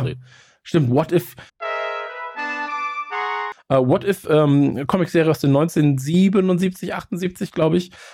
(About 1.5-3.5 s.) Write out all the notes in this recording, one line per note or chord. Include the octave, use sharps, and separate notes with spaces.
G#4 A#4 C5 D#5 E5
B4
B3 D4 A5
D6
G#4 F#5 A#5 C6 C#6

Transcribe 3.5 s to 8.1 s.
äh, What If, ähm, Comicserie aus den 1977, 78, glaube ich.